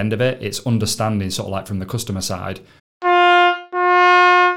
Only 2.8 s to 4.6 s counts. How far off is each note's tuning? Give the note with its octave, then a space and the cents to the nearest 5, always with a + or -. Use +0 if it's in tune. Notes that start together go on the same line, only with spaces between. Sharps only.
F4 +20
F4 +45